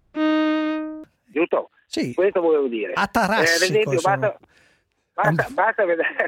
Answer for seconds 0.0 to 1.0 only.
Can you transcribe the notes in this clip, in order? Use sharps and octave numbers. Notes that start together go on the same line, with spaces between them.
D#4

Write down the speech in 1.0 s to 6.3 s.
giusto? Sì. Questo volevo dire. Atarassico, ad esempio, basta, basta, basta vedere.